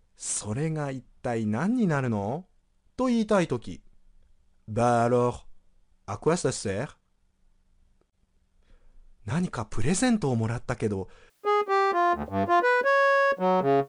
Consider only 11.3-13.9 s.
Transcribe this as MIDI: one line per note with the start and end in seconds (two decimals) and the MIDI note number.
11.46 11.61 68
11.68 11.91 67
11.93 12.13 65
12.13 12.22 38
12.29 12.43 43
12.48 12.59 65
12.63 12.80 71
12.85 13.31 73
13.39 13.60 54
13.62 13.80 49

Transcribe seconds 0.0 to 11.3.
それが一体何になるのと言いたいとき。Bah a ア o r s à 何かプレゼントをもらったけど、